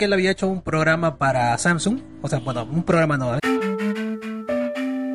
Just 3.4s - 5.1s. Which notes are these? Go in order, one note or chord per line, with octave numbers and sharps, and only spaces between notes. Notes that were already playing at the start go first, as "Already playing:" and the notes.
C4 A4
G3
G#3
A3
A3
B3 D5
C4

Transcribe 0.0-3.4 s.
que él había hecho un programa para Samsung, o sea, bueno, un programa no, de